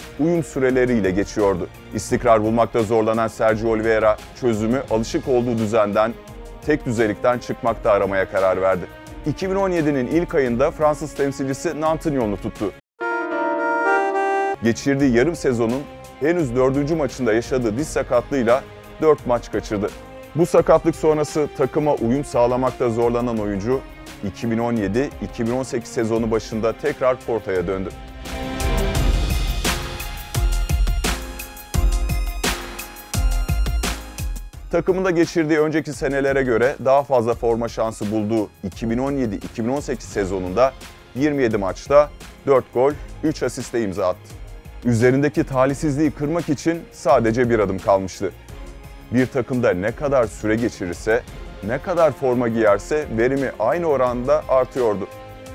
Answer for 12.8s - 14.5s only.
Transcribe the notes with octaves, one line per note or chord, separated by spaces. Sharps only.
F4 A#4
E4
D#4
D4 E4 A#4
D#4
D4 E4
A#4
G4
G4